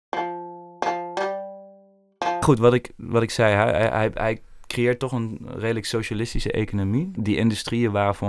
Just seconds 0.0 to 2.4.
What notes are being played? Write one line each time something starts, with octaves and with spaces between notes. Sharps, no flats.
F3
F3
G3
F3